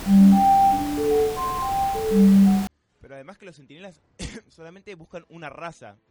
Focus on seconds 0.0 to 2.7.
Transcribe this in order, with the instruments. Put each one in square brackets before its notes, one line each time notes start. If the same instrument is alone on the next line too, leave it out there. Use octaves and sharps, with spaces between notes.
[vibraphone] G3
C#4
G5
G5
D4
A4
F#5
C6
G5
A4
G3
F#5